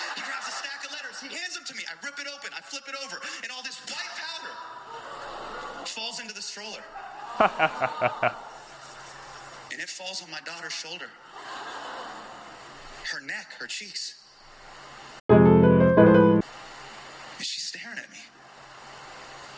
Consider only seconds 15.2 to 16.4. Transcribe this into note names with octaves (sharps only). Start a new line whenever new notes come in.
F2 C3 F3 G#3 G#4
A4
B4
C5
A2 F3 G#3 B4
C5
B4